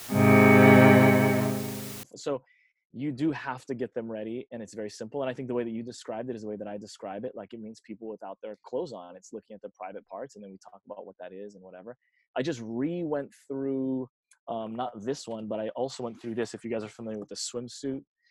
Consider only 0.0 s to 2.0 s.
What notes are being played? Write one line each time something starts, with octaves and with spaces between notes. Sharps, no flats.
G#2 C3